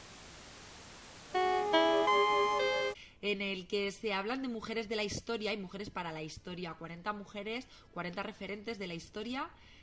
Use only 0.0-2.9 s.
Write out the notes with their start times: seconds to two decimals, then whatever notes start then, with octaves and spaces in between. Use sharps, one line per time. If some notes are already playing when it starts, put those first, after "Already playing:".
1.34 F#4 G#4 D5
1.73 E4
2.07 C6
2.59 C5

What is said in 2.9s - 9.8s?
en el que se hablan de mujeres de la historia y mujeres para la historia. 40 mujeres, 40 referentes de la historia